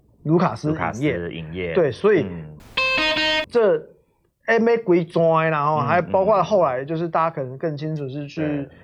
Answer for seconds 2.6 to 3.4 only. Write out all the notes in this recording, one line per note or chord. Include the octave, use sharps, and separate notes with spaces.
C5
D#4
D#4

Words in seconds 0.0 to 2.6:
卢卡斯影业。影业，对，所以嗯。